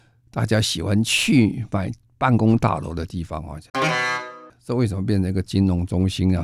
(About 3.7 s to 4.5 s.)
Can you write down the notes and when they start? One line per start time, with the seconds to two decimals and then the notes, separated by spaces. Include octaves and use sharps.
3.75 C3
3.82 D#3
3.89 B2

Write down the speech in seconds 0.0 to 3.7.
大家喜欢去买办公大楼的地方啊。